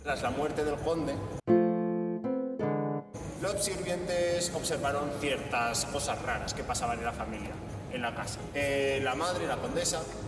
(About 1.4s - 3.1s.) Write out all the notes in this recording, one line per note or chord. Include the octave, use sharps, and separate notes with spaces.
F3 A3 F4
B3 C4
D3 E3 G#3 A4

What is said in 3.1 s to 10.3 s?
los sirvientes observaron ciertas cosas raras que pasaban en la familia, en la casa. Eh, la madre, la condesa,